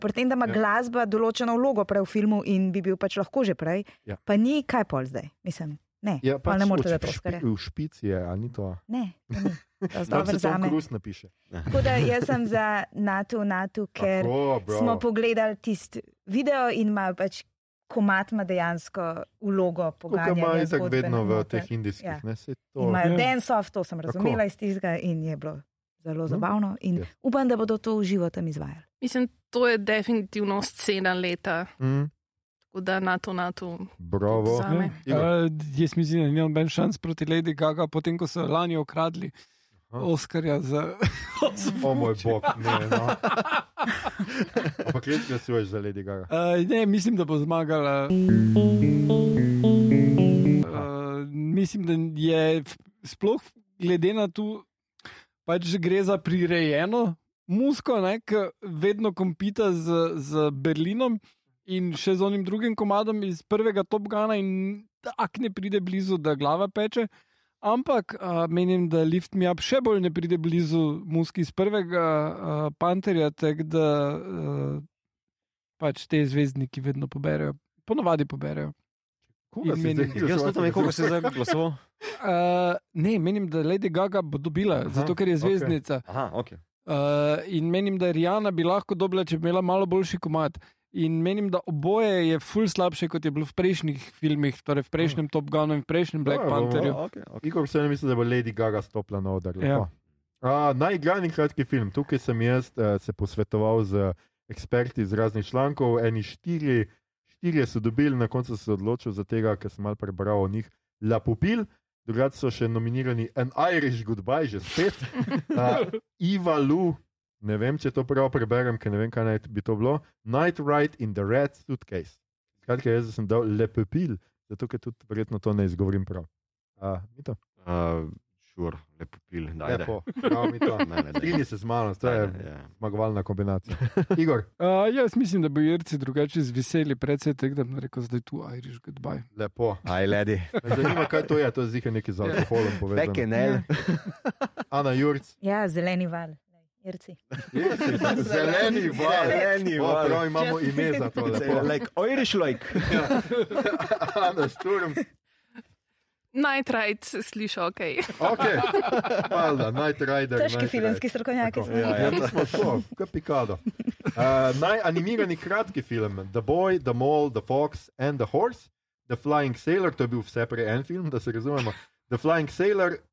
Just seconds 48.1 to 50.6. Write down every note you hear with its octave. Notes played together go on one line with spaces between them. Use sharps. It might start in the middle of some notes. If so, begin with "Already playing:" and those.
Already playing: F#3
A2
G#3
D3
A3
B2
A3
C#3
F#3
D3